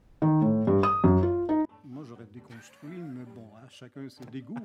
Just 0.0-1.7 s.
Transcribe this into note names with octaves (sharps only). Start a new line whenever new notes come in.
D#3
A2
G2
D#6
F#2
F4
D#4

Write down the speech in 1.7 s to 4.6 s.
Moi, j'aurais déconstruit, mais bon, hein, chacun ses dégoûts.